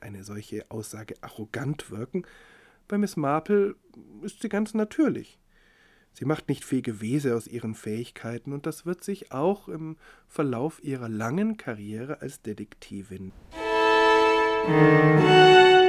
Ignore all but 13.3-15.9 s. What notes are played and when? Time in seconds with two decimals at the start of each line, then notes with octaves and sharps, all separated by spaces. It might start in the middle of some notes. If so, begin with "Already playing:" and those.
13.55 E4 A4
14.66 D3 D#3
15.21 F#4 F#5 A5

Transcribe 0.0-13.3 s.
eine solche Aussage arrogant wirken. Bei Miss Marple ist sie ganz natürlich. Sie macht nicht viel Gewese aus ihren Fähigkeiten und das wird sich auch im Verlauf ihrer langen Karriere als Detektivin